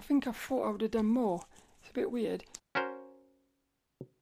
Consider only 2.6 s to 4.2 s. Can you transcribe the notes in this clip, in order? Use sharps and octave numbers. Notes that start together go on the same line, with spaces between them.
C#4 F#4 A#4 C5